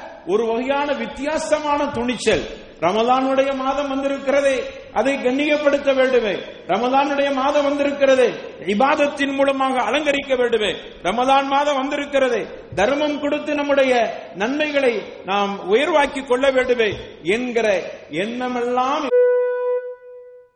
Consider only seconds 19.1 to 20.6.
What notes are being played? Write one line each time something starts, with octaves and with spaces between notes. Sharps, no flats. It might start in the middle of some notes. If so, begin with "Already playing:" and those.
Already playing: B4